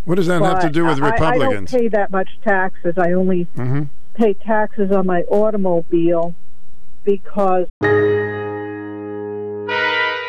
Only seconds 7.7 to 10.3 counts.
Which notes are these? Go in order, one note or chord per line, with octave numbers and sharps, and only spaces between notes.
G#2 G#4 A#6
D#4 A#4 B4